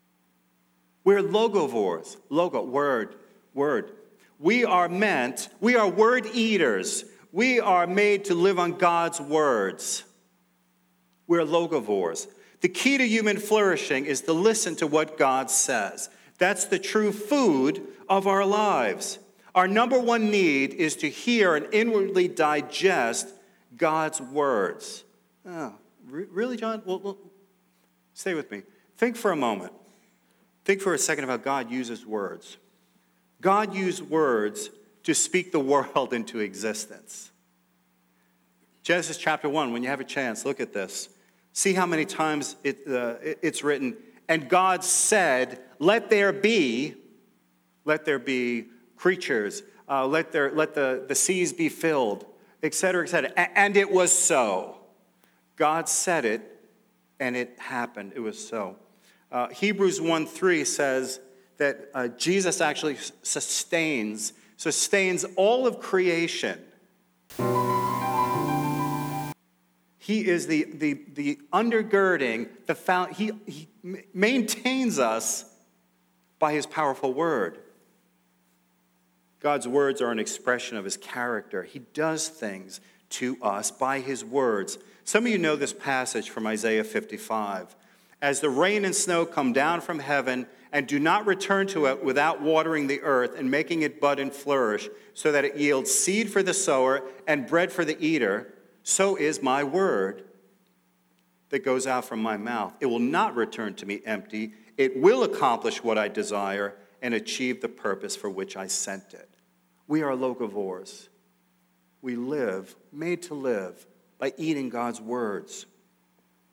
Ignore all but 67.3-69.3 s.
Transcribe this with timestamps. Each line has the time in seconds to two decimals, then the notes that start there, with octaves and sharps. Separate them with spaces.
67.39 B2 G3 B3 C6
67.55 B5
67.70 B5
67.86 C6
68.01 G5
68.12 A5
68.17 B5
68.32 D3 F3 C4 C6
68.48 G5
68.63 A5
68.79 B5
68.94 A5
69.11 G5